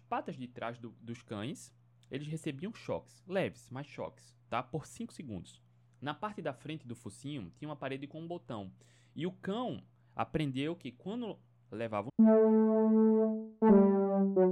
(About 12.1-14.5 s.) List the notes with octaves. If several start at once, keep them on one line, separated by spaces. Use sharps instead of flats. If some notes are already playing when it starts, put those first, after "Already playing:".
A3
A3
G3
F#3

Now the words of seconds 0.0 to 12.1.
patas de trás do, dos cães, eles recebiam choques, leves, mas choques, tá? Por 5 segundos. Na parte da frente do focinho tinha uma parede com um botão. E o cão aprendeu que quando levava